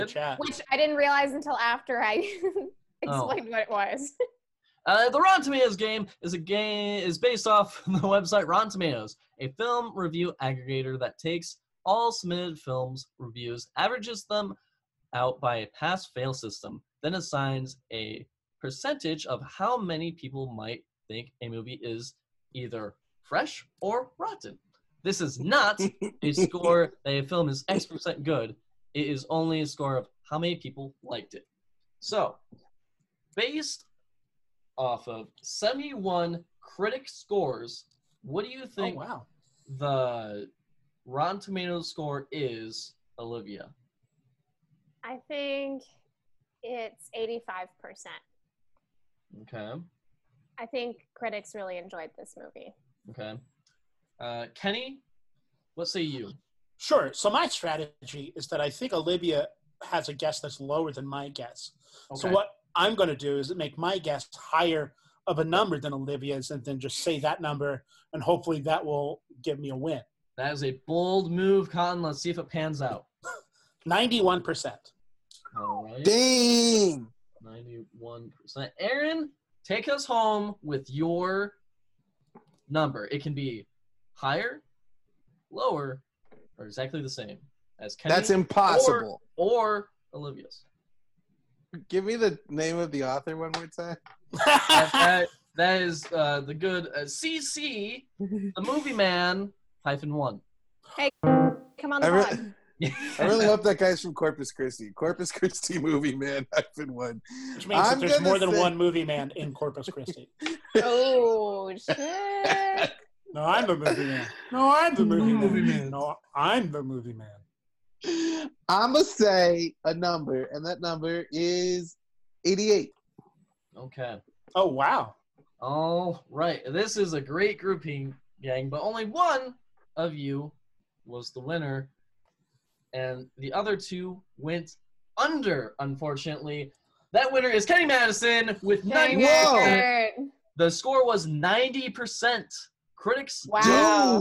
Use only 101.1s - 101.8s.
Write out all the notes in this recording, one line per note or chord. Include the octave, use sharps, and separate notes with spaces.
D#3 E3 C4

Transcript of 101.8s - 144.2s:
come on the I, re- pod. I really hope that guy's from Corpus Christi. Corpus Christi movie man hyphen one. Which means I'm there's more than say- one movie man in Corpus Christi. oh, shit. No, I'm the movie man. No, I'm the movie, Movie man. man. No, I'm the movie man. I'm gonna say a number, and that number is 88. Okay. Oh wow. All right. This is a great grouping, gang, but only one of you was the winner, and the other two went under, unfortunately. That winner is Kenny Madison with 90. Whoa. The score was 90%. Critics Wow.